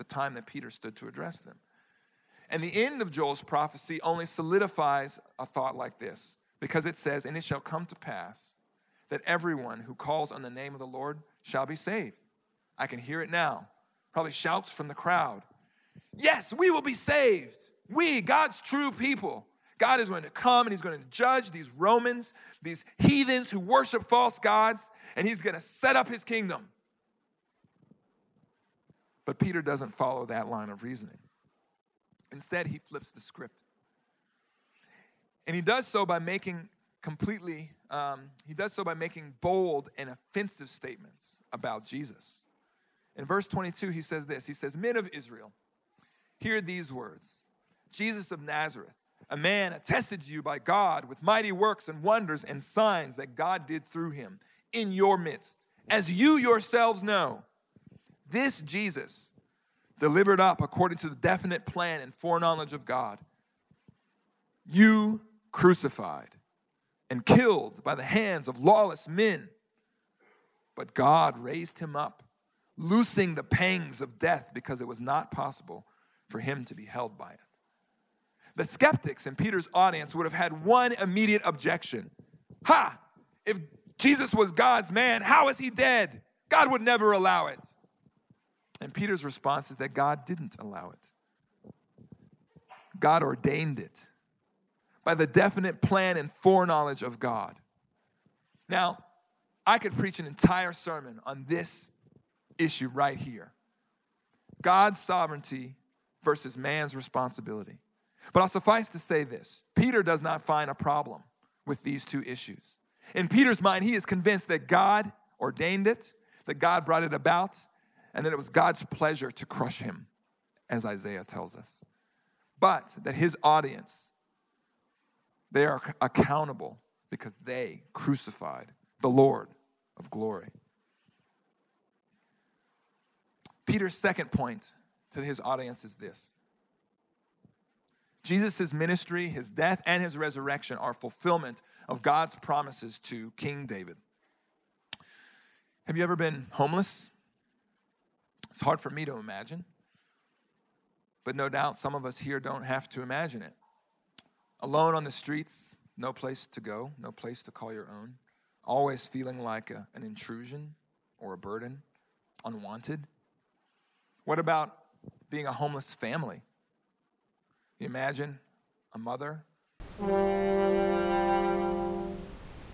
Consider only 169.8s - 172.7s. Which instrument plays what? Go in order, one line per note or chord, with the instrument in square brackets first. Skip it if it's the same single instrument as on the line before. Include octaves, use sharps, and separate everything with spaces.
[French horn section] F3 G3